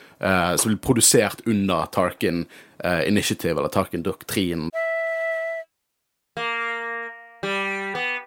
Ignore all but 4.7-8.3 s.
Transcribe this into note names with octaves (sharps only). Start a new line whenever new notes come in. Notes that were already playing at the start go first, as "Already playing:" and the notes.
E5
A#3
G3
B3